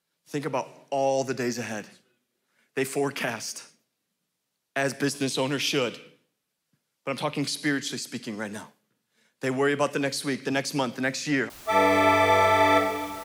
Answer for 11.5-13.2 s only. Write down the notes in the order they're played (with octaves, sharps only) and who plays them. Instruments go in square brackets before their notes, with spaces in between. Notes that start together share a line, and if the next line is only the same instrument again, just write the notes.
[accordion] G2 A4 E5 D6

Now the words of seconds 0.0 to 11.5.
think about all the days ahead. They forecast as business owners should. But I'm talking spiritually speaking right now. They worry about the next week, the next month, the next year.